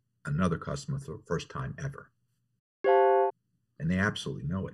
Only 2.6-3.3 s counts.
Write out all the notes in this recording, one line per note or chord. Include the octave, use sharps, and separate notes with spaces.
G4 C5 F5 A5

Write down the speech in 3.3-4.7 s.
And they absolutely know it.